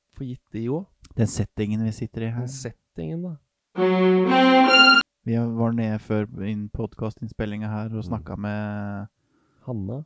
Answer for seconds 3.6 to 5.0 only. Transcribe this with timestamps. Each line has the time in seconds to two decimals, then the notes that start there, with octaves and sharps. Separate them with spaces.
3.77 F#3
4.27 C4
4.68 F6